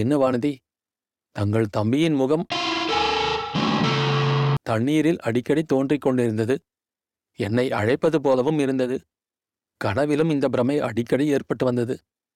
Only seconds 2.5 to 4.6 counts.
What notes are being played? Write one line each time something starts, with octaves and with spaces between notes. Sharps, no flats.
E4 F4 F5
A4 A#4 G#5
D3 E3 F#3 G#3 A3
C#3 F4 A4